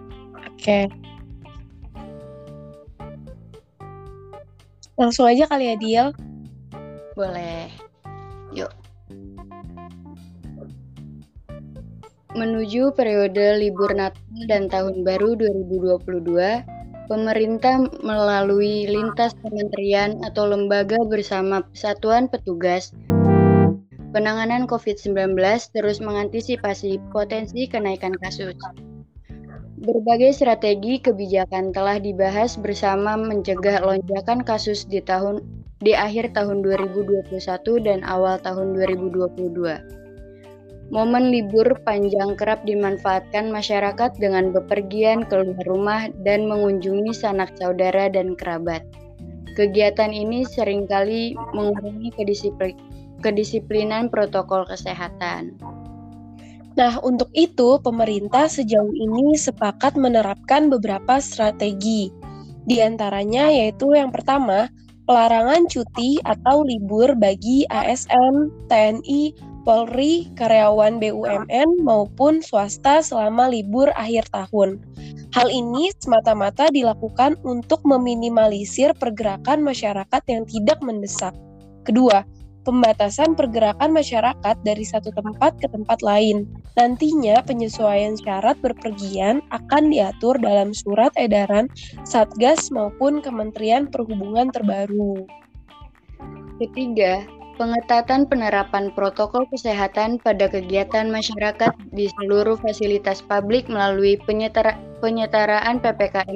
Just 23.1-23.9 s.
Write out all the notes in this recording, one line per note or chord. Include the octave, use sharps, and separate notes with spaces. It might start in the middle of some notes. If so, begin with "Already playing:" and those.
Already playing: G2 E3 A#3
G4